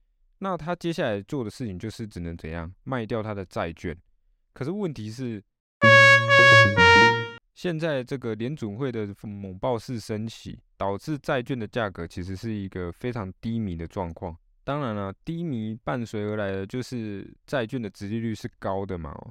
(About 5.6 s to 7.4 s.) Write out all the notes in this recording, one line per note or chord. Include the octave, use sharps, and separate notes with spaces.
A#2 C#5
C#5
B2
A#2
G#2
F#2 A#4
G#2
A#2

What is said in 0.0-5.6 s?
那它接下来做的事情就是只能怎样卖掉它的债券？可是问题是，